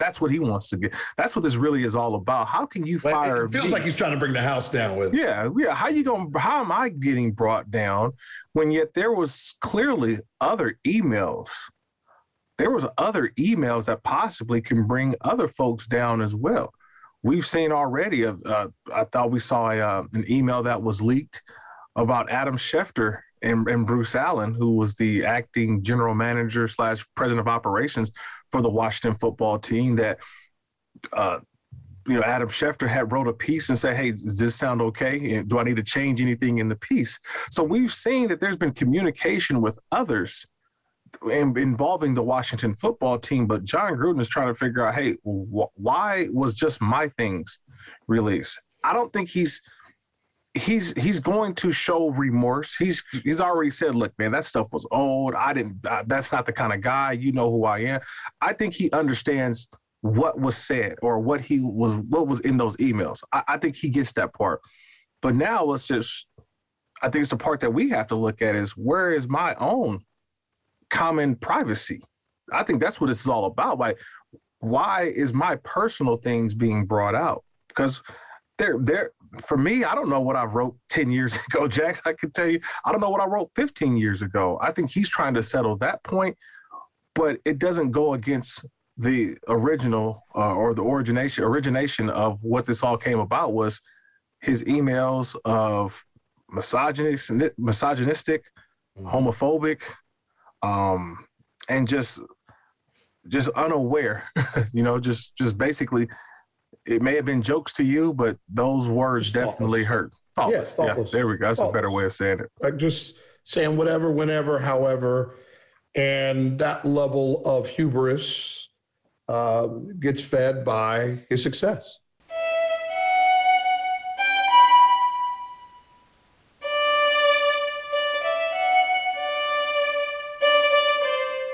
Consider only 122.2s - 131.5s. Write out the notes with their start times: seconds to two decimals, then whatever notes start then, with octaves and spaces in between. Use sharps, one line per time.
122.31 E5
122.94 F#5
124.18 G5
124.51 B5
126.68 D5
127.93 D5
128.24 E5
128.56 F#5
129.18 D5
130.42 D5
130.73 D5
131.04 C5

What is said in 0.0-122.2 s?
That's what he wants to get. That's what this really is all about. How can you fire? It feels me? like he's trying to bring the house down with. Yeah, yeah. How you going? How am I getting brought down when yet there was clearly other emails? There was other emails that possibly can bring other folks down as well. We've seen already. Uh, I thought we saw a, uh, an email that was leaked about Adam Schefter and, and Bruce Allen, who was the acting general manager slash president of operations for the Washington football team, that uh, you know Adam Schefter had wrote a piece and said, "Hey, does this sound okay? Do I need to change anything in the piece?" So we've seen that there's been communication with others involving the Washington football team, but Jon Gruden is trying to figure out, hey, wh- why was just my things released? I don't think he's he's he's going to show remorse. He's he's already said, "Look, man, that stuff was old. I didn't. Uh, that's not the kind of guy. You know who I am." I think he understands what was said or what he was what was in those emails. I, I think he gets that part. But now let's just. I think it's the part that we have to look at is where is my own common privacy. I think that's what this is all about. Like, why is my personal things being brought out? Because they're they're for me, I don't know what I wrote 10 years ago, Jax. I can tell you, I don't know what I wrote 15 years ago. I think he's trying to settle that point, but it doesn't go against the original uh, or the origination origination of what this all came about was his emails of misogynistic, misogynistic, mm-hmm. homophobic, um, and just just unaware. you know, just just basically, it may have been jokes to you, but those words definitely hurt. Thoughtless. Yes, thoughtless. Yeah, there we go. That's thoughtless. a better way of saying it. Like just saying whatever, whenever, however, and that level of hubris uh, gets fed by his success.